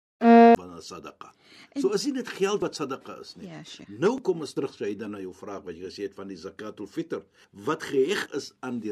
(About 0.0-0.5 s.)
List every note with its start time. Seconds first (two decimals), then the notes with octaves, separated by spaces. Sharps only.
0.23 A#3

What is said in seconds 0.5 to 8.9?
van 'n sadaqa. So as dit geld wat sadaqa is nie. Ja, sure. Nou kom ons terug sê dan na jou vraag wat jy gesê het van die zakatul fitr wat geheg is aan die